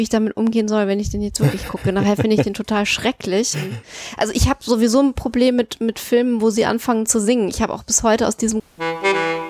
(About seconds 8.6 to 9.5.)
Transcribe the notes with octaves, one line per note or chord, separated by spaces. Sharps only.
E3
G3
E3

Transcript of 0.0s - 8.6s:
ich damit umgehen soll, wenn ich den jetzt wirklich gucke. Nachher finde ich den total schrecklich. Also ich habe sowieso ein Problem mit, mit Filmen, wo sie anfangen zu singen. Ich habe auch bis heute aus diesem